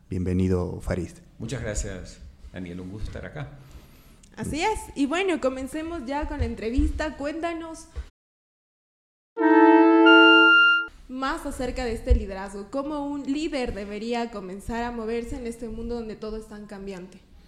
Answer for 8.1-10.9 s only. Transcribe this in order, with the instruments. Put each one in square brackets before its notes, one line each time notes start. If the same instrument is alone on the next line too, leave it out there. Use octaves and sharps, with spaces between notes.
[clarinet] D#4 [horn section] E4 A4
[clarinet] F6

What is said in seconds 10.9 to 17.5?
más acerca de este liderazgo. ¿Cómo un líder debería comenzar a moverse en este mundo donde todo es tan cambiante?